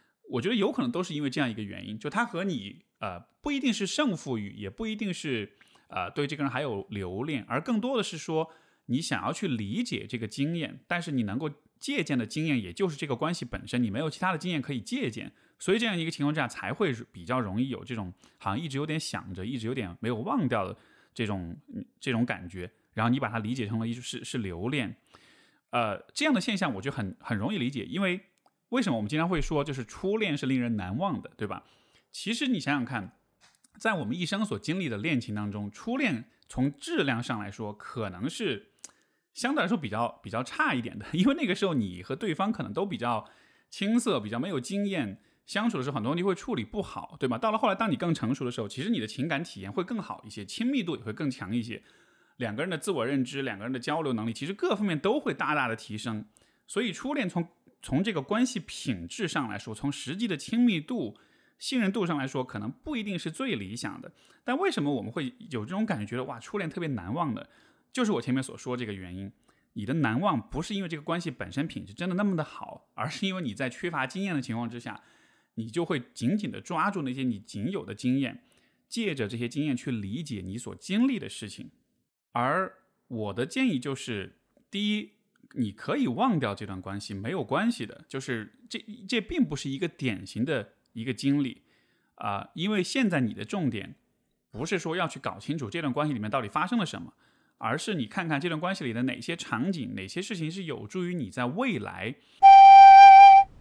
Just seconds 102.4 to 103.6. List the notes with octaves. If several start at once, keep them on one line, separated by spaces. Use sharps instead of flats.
G5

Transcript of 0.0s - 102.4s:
我觉得有可能都是因为这样一个原因，就他和你呃不一定是胜负欲，也不一定是呃对这个人还有留恋，而更多的是说你想要去理解这个经验，但是你能够借鉴的经验也就是这个关系本身，你没有其他的经验可以借鉴，所以这样一个情况之下才会比较容易有这种好像一直有点想着，一直有点没有忘掉的这种这种感觉，然后你把它理解成了一是是留恋。呃，这样的现象我就很很容易理解，因为为什么我们经常会说，就是初恋是令人难忘的，对吧？其实你想想看，在我们一生所经历的恋情当中，初恋从质量上来说，可能是相对来说比较比较差一点的， 因为那个时候你和对方可能都比较青涩，比较没有经验，相处的时候很多问题会处理不好，对吧？到了后来，当你更成熟的时候，其实你的情感体验会更好一些，亲密度也会更强一些。两个人的自我认知，两个人的交流能力，其实各方面都会大大的提升。所以初恋从从这个关系品质上来说，从实际的亲密度、信任度上来说，可能不一定是最理想的。但为什么我们会有这种感觉，觉得哇，初恋特别难忘的？就是我前面所说这个原因。你的难忘不是因为这个关系本身品质真的那么的好，而是因为你在缺乏经验的情况之下，你就会紧紧的抓住那些你仅有的经验，借着这些经验去理解你所经历的事情。而我的建议就是，第一，你可以忘掉这段关系，没有关系的。就是这这并不是一个典型的一个经历啊，因为现在你的重点不是说要去搞清楚这段关系里面到底发生了什么，而是你看看这段关系里的哪些场景、哪些事情是有助于你在未来